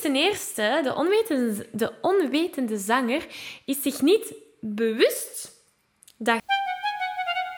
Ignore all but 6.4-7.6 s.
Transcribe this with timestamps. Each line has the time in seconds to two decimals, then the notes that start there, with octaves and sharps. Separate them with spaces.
6.49 G5
6.66 F#5
6.83 G#5
6.99 F#5
7.16 F#5
7.26 F5
7.35 F#5